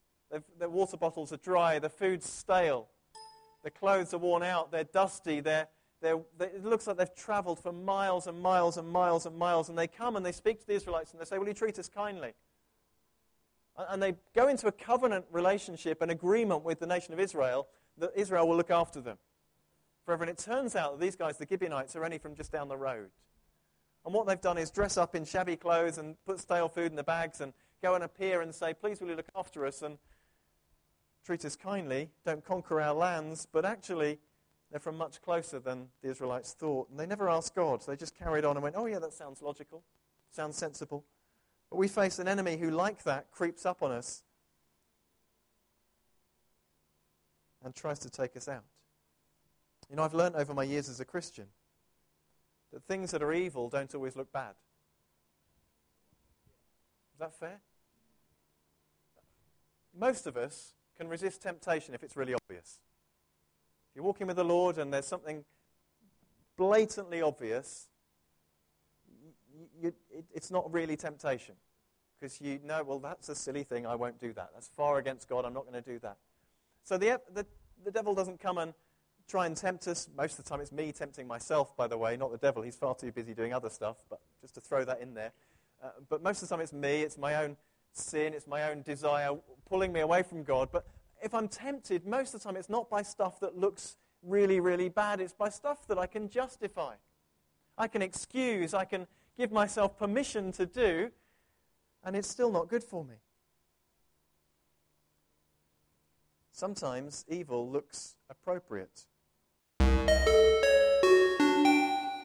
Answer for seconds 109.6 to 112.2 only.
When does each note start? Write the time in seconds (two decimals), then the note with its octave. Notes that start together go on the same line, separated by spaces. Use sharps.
109.80 C2
110.08 D#5
110.27 A4
110.63 C#5
111.03 F#4
111.40 D4
111.65 G5